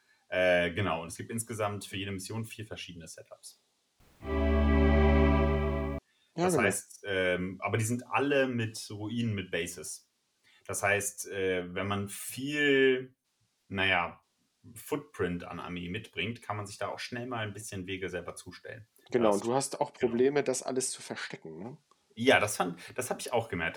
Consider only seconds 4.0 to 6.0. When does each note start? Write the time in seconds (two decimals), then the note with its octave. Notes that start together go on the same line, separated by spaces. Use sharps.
4.23 D2 C#4 E4 G4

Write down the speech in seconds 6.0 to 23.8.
Ja, Das genau. heißt, ähm, aber die sind alle mit Ruinen, mit Bases. Das heißt, äh, wenn man viel, naja, Footprint an Armee mitbringt, kann man sich da auch schnell mal ein bisschen Wege selber zustellen. Genau, Das- und du hast auch genau. Probleme, das alles zu verstecken. Ne? Ja, das fand, das habe ich auch gemerkt.